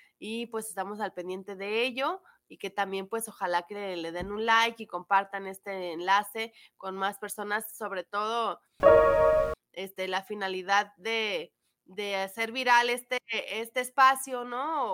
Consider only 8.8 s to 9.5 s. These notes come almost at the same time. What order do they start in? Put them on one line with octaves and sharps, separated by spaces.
C#5 D#5 A#4